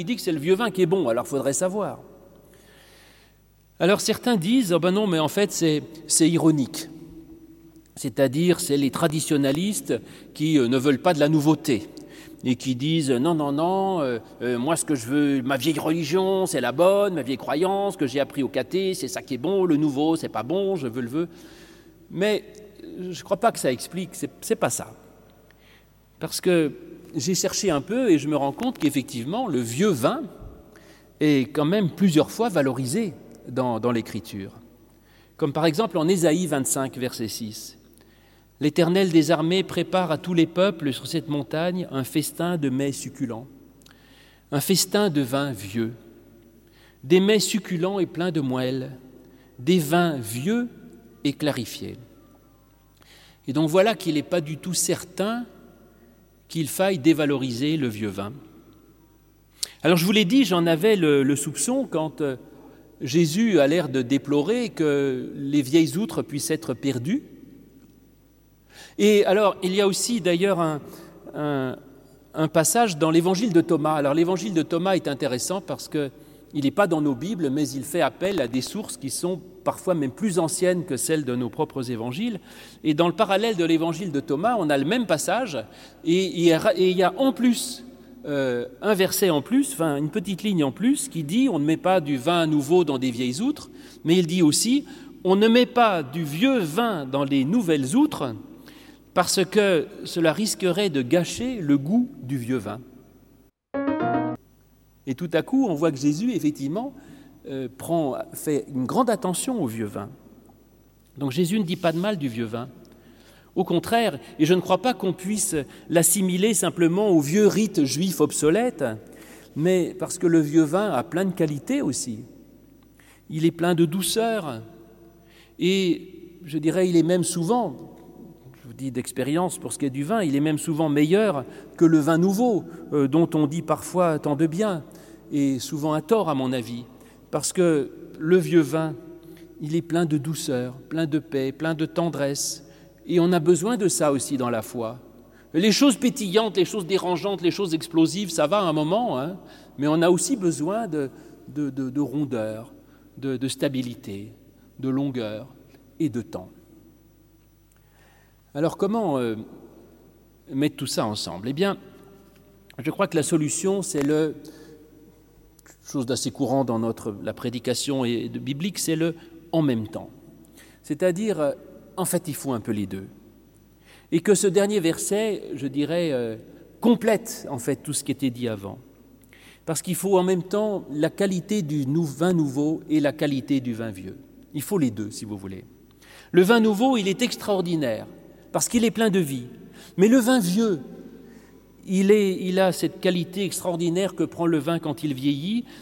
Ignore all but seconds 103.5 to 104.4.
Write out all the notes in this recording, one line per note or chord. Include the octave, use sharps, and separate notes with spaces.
C#4
D#4
B2 A#3 F4
D#4